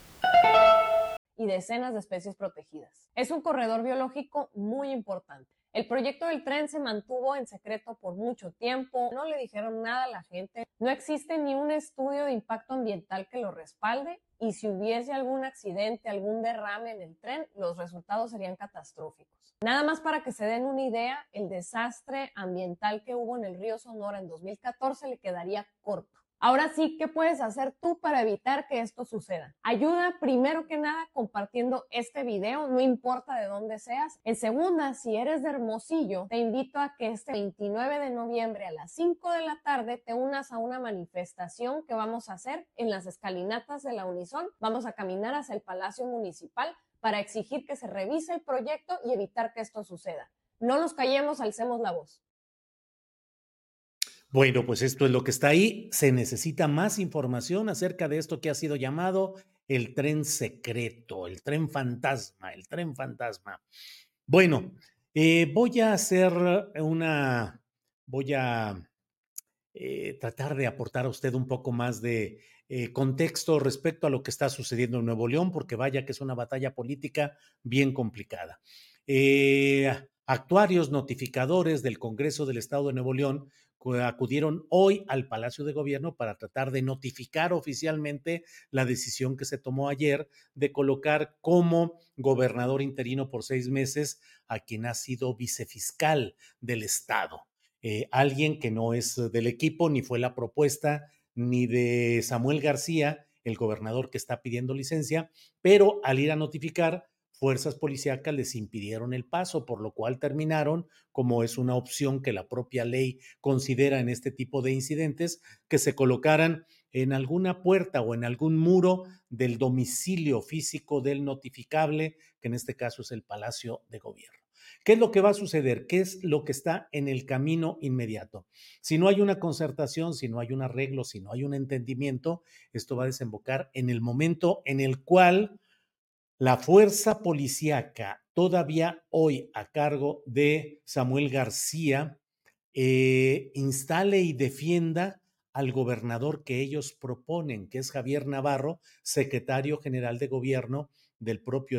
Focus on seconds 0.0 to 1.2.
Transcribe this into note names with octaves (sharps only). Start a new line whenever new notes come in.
F#5
F5
A4
E5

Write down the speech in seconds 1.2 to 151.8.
y decenas de especies protegidas. Es un corredor biológico muy importante. El proyecto del tren se mantuvo en secreto por mucho tiempo, no le dijeron nada a la gente, no existe ni un estudio de impacto ambiental que lo respalde y si hubiese algún accidente, algún derrame en el tren, los resultados serían catastróficos. Nada más para que se den una idea, el desastre ambiental que hubo en el río Sonora en 2014 le quedaría corto. Ahora sí, ¿qué puedes hacer tú para evitar que esto suceda? Ayuda primero que nada compartiendo este video, no importa de dónde seas. En segunda, si eres de Hermosillo, te invito a que este 29 de noviembre a las 5 de la tarde te unas a una manifestación que vamos a hacer en las escalinatas de la Unison. Vamos a caminar hacia el Palacio Municipal para exigir que se revise el proyecto y evitar que esto suceda. No nos callemos, alcemos la voz. Bueno, pues esto es lo que está ahí. Se necesita más información acerca de esto que ha sido llamado el tren secreto, el tren fantasma, el tren fantasma. Bueno, eh, voy a hacer una, voy a eh, tratar de aportar a usted un poco más de eh, contexto respecto a lo que está sucediendo en Nuevo León, porque vaya que es una batalla política bien complicada. Actuarios notificadores del Congreso del Estado de Nuevo León acudieron hoy al Palacio de Gobierno para tratar de notificar oficialmente la decisión que se tomó ayer de colocar como gobernador interino por seis meses a quien ha sido vicefiscal del Estado. Eh, alguien que no es del equipo, ni fue la propuesta ni de Samuel García, el gobernador que está pidiendo licencia, pero al ir a notificar, fuerzas policíacas les impidieron el paso, por lo cual terminaron, como es una opción que la propia ley considera en este tipo de incidentes, que se colocaran en alguna puerta o en algún muro del domicilio físico del notificable, que en este caso es el Palacio de Gobierno. ¿Qué es lo que va a suceder? ¿Qué es lo que está en el camino inmediato? Si no hay una concertación, si no hay un arreglo, si no hay un entendimiento, esto va a desembocar en el momento en el cual la fuerza policíaca, todavía hoy a cargo de Samuel García, eh, instale y defienda al gobernador que ellos proponen, que es Javier Navarro, secretario general de gobierno del propio